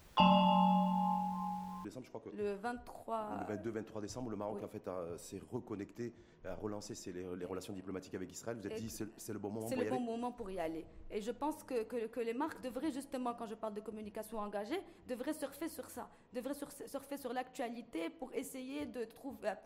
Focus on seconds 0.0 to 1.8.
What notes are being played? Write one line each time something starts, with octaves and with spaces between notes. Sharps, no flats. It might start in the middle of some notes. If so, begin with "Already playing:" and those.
F#3 G#5 A5 C6